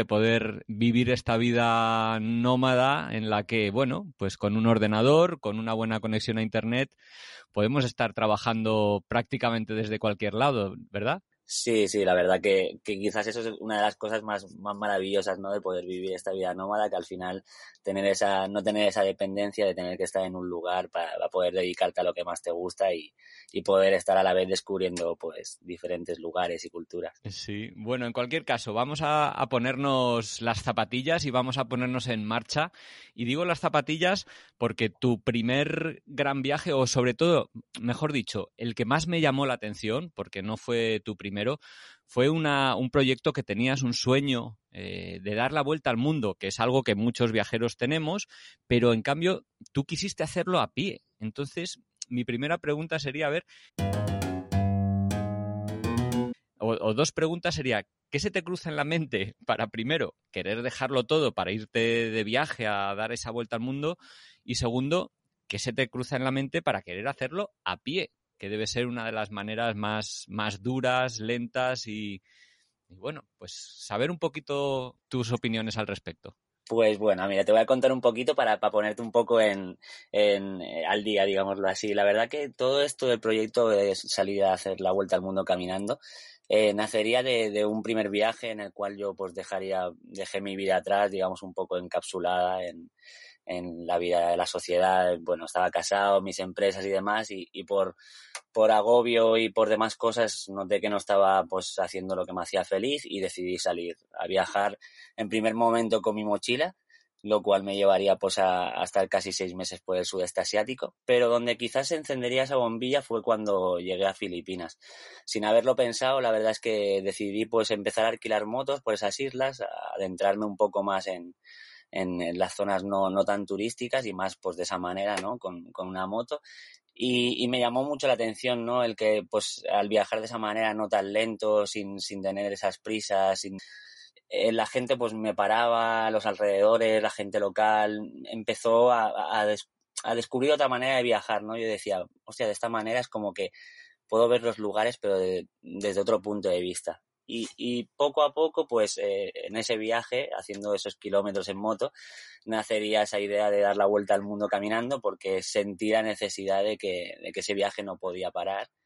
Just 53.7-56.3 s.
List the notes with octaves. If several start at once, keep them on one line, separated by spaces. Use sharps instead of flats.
G2
G#2
G2
F#2
G2
G#2
A2
A#2
B2
B2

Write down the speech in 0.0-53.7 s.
poder vivir esta vida nómada en la que, bueno, pues con un ordenador, con una buena conexión a Internet, podemos estar trabajando prácticamente desde cualquier lado, ¿verdad? Sí, sí, la verdad que, quizás eso es una de las cosas más, más maravillosas, ¿no? De poder vivir esta vida nómada, que al final tener esa, no tener esa dependencia de tener que estar en un lugar para, para poder dedicarte a lo que más te gusta y, y, poder estar a la vez descubriendo, pues, diferentes lugares y culturas. Sí, bueno, en cualquier caso, vamos a, a ponernos las zapatillas y vamos a ponernos en marcha. Y digo las zapatillas porque tu primer gran viaje, o sobre todo, mejor dicho, el que más me llamó la atención, porque no fue tu primer primero, fue un proyecto que tenías un sueño eh, de dar la vuelta al mundo, que es algo que muchos viajeros tenemos, pero en cambio tú quisiste hacerlo a pie. Entonces, mi primera pregunta sería, a ver,